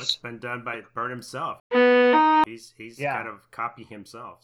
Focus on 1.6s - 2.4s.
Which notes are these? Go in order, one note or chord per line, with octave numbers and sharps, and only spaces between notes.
B3
D#4